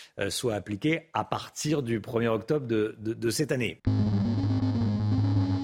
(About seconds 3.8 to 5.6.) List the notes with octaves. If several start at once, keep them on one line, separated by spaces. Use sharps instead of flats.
G#2 C4
G#3
G#2
G3
G#2 A#3
C#4
G#2
C4
G#2 C4
A#3
G#2
G#3
G#2
C4
G#2
C#4
G2 C#4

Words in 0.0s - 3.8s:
euh, soient appliquées à partir du 1er octobre de, cette année.